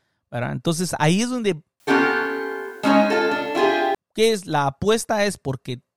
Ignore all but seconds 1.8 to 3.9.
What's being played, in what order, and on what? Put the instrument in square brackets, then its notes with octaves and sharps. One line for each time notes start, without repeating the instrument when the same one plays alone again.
[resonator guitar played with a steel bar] A#3 B3 C#4 F4 G4 A4
G#3 C#4 D#4 C#5
F4 A4
D4
E4 F4 G4 G#4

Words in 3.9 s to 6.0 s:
¿qué es? La apuesta es porque